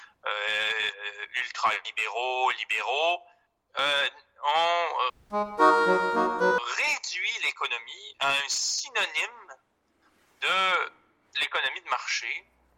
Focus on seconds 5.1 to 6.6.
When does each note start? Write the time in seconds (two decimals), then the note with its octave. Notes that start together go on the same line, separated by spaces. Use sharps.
5.32 G#3
5.59 D#4 F#4 A#4
5.87 F#3
6.14 A#3 D#4 F#4
6.40 F#3 B4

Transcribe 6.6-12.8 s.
réduit l'économie à un synonyme de l'économie de marché